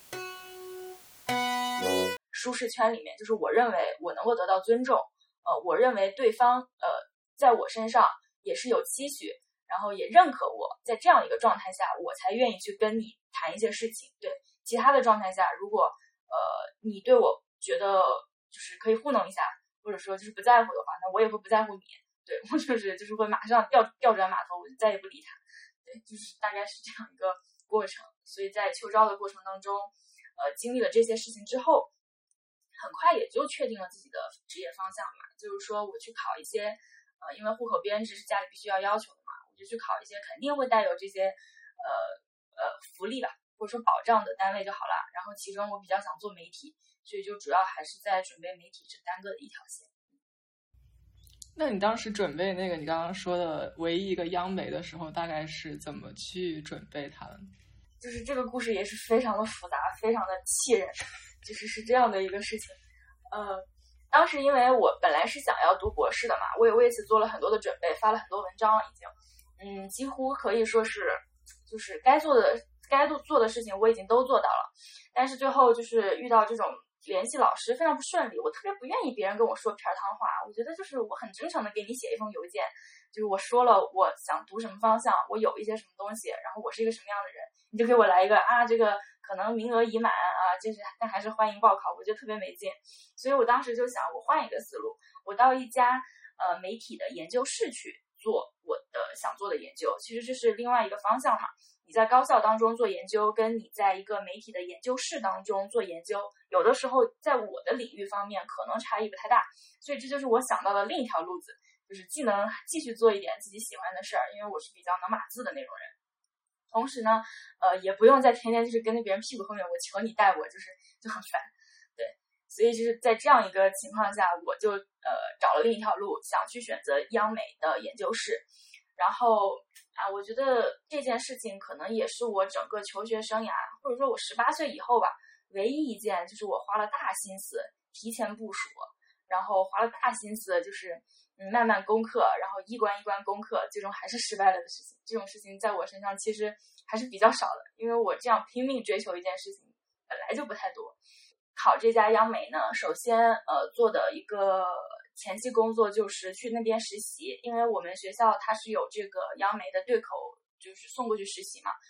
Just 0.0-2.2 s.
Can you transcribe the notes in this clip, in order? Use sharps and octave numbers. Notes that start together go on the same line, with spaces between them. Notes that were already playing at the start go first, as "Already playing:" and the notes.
F#4
B3 F#5 B5
F#2 B4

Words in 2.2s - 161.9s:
舒适圈里面，就是我认为我能够得到尊重，呃，我认为对方呃在我身上也是有期许，然后也认可我，在这样一个状态下，我才愿意去跟你谈一些事情。对其他的状态下，如果呃你对我觉得就是可以糊弄一下，或者说就是不在乎的话，那我也会不在乎你。对我就是就是会马上调调转码头，我就再也不理他。对，就是大概是这样一个。过程，所以在秋招的过程当中，呃，经历了这些事情之后，很快也就确定了自己的职业方向嘛。就是说，我去考一些，呃，因为户口编制是家里必须要要求的嘛，我就去考一些肯定会带有这些，呃呃福利吧，或者说保障的单位就好了。然后其中我比较想做媒体，所以就主要还是在准备媒体这单个的一条线。那你当时准备那个你刚刚说的唯一一个央媒的时候，大概是怎么去准备它的？就是这个故事也是非常的复杂，非常的气人，就是是这样的一个事情。呃，当时因为我本来是想要读博士的嘛，我也为此做了很多的准备，发了很多文章，已经，嗯，几乎可以说是，就是该做的该做做的事情我已经都做到了，但是最后就是遇到这种联系老师非常不顺利，我特别不愿意别人跟我说片儿汤话，我觉得就是我很真诚的给你写一封邮件，就是我说了我想读什么方向，我有一些什么东西，然后我是一个什么样的人。你就给我来一个啊，这个可能名额已满啊，就是但还是欢迎报考，我觉得特别没劲，所以我当时就想，我换一个思路，我到一家呃媒体的研究室去做我的想做的研究。其实这是另外一个方向嘛。在高校当中做研究，跟你在一个媒体的研究室当中做研究，有的时候在我的领域方面可能差异不太大。所以这就是我想到的另一条路子，就是既能继续做一点自己喜欢的事儿，因为我是比较能码字的那种人。同时呢，呃，也不用再天天就是跟着别人屁股后面，我求你带我，就是就很烦。对，所以就是在这样一个情况下，我就呃找了另一条路，想去选择央美的研究室。然后啊，我觉得这件事情可能也是我整个求学生涯，或者说我十八岁以后吧，唯一一件就是我花了大心思提前部署，然后花了大心思就是嗯慢慢攻克，然后一关一关攻克，最终还是失败了的事情。这种事情在我身上其实还是比较少的，因为我这样拼命追求一件事情本来就不太多。考这家央美呢，首先呃做的一个。前期工作就是去那边实习，因为我们学校它是有这个央媒的对口，就是送过去实习嘛，